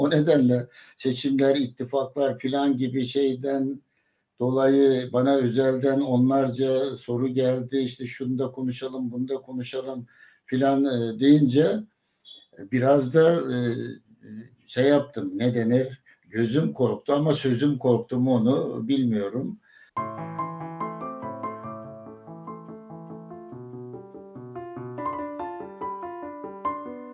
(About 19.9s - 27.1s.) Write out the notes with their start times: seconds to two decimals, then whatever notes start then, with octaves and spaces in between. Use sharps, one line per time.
19.97 A2 C6
20.18 E3
20.39 E3 C6
20.60 E3
20.80 A3 C6
21.01 C4 D6
21.22 A2 B5
21.43 A3 C6
21.63 A2 D6
21.84 A2
22.06 A3
22.27 E3
22.47 A3 C6
22.68 A3
22.90 E3
23.10 A3
23.30 F4
23.52 B2
23.73 B2
23.93 G3
24.14 G3
24.35 B2
24.55 F4
24.76 B2
24.98 D4 B5
25.06 C6
25.13 B5
25.19 D4
25.39 F4 A5
25.60 G3
25.81 G3 B5
26.03 F4
26.22 D4
26.44 G3
26.65 D4 C6
26.86 B3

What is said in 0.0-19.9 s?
O nedenle seçimler, ittifaklar filan gibi şeyden dolayı bana özelden onlarca soru geldi. İşte şunu da konuşalım, bunu da konuşalım filan deyince biraz da şey yaptım ne denir gözüm korktu ama sözüm korktu mu onu bilmiyorum.